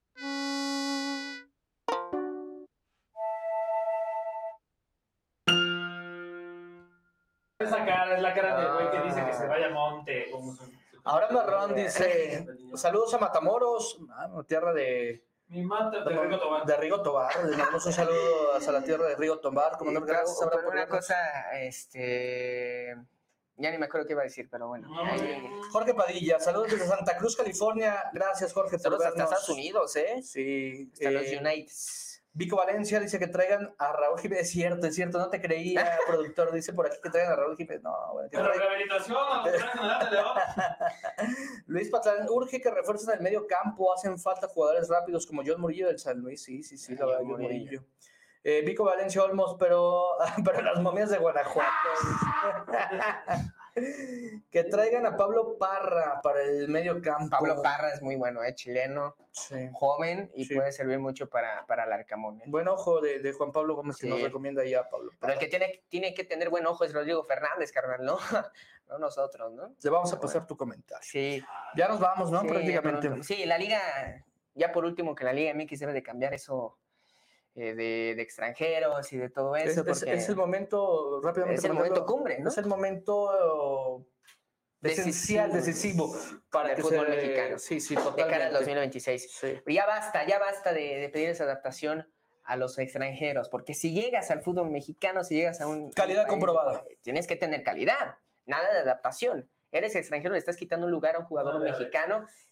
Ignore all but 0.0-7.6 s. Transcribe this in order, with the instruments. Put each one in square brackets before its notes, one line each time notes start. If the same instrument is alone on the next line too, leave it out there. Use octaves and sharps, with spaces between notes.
[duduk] C#4 [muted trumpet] B4
[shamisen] F3 A#4
[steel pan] D4 F#4 D5
[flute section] E5 A5
[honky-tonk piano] F3 F6 F7